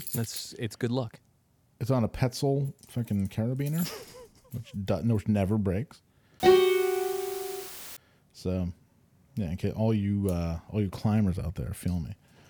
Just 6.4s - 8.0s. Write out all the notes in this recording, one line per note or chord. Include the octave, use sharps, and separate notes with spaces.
F#4 G4 F#5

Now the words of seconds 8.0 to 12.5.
So, yeah, case all you uh, all you climbers out there, feel me.